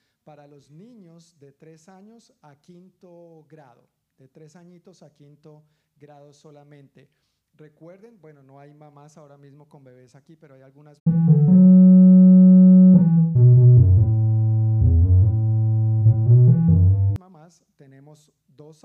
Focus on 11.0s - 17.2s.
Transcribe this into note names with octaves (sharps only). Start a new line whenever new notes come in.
E3
D3
F#3
E3
B2
B2
F#2
A2
E2
F#2
A2
A2
B2
E3
F#2
G2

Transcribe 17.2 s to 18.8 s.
mamás. Tenemos dos